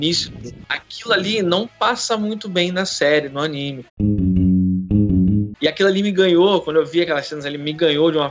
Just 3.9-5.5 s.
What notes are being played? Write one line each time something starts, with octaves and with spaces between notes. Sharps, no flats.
G#2
F#2
F#2
G#2
F#2
G#2